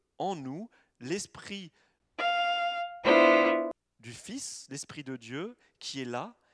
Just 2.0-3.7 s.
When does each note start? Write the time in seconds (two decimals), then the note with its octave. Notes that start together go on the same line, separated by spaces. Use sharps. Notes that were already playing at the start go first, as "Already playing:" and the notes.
2.19 F5
3.04 B3 D4 E4 F4 C5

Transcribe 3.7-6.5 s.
du Fils, l'Esprit de Dieu qui est là